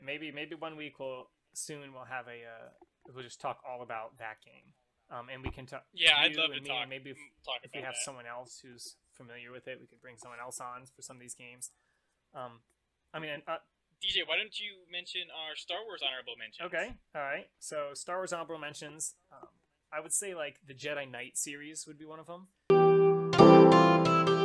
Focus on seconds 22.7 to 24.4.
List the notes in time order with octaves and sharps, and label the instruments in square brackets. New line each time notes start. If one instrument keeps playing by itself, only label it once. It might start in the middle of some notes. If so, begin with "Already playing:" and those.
Already playing: [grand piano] E3 G3 B3 [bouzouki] G4
[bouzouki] F4
[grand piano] E3 G3 C4 E4 A4 [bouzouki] G4
[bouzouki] F4
E4
G4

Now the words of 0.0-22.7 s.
Maybe maybe one week we'll soon we'll have a uh, we'll just talk all about that game. Um, and we can talk. yeah, I'd love to me, talk. Maybe if, talk if we have that. someone else who's familiar with it, we could bring someone else on for some of these games. Um, I mean, uh, DJ, why don't you mention our Star Wars honorable mentions? Okay, all right. So Star Wars honorable mentions. Um, I would say like the Jedi Knight series would be one of them.